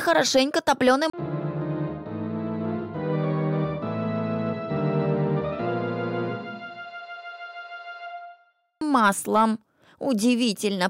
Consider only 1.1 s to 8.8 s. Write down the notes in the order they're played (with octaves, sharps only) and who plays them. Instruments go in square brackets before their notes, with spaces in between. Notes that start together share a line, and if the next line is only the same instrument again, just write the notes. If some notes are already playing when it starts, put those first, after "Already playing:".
[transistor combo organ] F4
D#2 D3 F3 G#3 E4
D#4
G#2 E3 A3 D#4
E4
E4
F4
D#2 D#3 G3 B3 B4
D5
C#5
D5
A2 E3 G#3 B3 E5
D#2 D3 G3 A#3
D5
D#5
E5
A#2 F3 G#3 B3 F5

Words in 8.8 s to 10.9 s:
маслом!» Удивительно